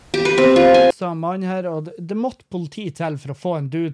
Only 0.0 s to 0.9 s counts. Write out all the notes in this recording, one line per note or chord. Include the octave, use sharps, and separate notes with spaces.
G4
B4
C4
F4
G#5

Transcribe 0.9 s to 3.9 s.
som mann her, og det, det, måtte politi til for å få en dude